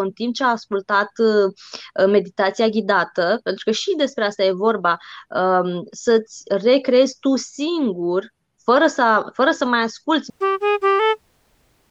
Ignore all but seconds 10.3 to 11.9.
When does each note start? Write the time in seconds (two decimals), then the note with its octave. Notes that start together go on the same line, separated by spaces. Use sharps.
10.41 G4
10.61 G#4
10.82 G4
10.99 A4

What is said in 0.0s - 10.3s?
în timp ce a ascultat uh, meditația ghidată, pentru că și despre asta e vorba, um, să-ți recreezi tu singur fără să, fără să mai asculți